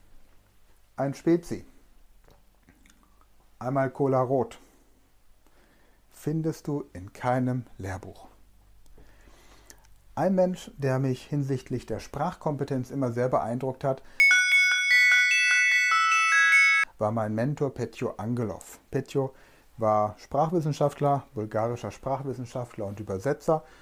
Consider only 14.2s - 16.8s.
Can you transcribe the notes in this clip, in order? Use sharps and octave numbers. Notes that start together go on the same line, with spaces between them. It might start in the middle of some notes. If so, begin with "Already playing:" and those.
Already playing: C#7
F#6
C#7
F#6
B6
F#6
E7
F#6
B6
E6
E7
G#6
C#7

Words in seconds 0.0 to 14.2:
Ein Spezi. Einmal Cola Rot. Findest du in keinem Lehrbuch. Ein Mensch, der mich hinsichtlich der Sprachkompetenz immer sehr beeindruckt hat,